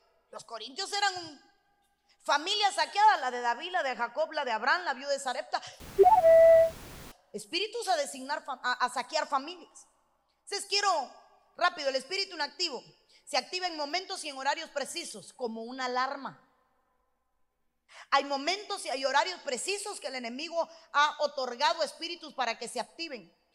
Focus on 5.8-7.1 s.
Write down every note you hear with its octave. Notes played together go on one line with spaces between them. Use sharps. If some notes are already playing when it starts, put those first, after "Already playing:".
G4
F#5
A5
F#5
E5